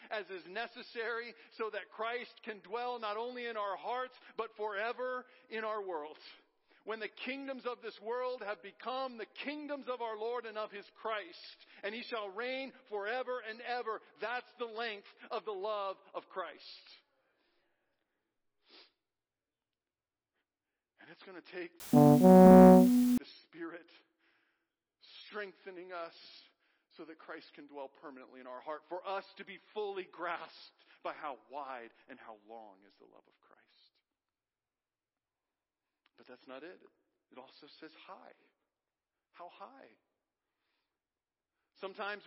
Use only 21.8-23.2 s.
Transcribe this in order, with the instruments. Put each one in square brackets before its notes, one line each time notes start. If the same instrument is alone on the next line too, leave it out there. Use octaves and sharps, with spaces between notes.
[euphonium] D3 [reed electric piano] B3
[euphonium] F#3
[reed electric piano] A3
B3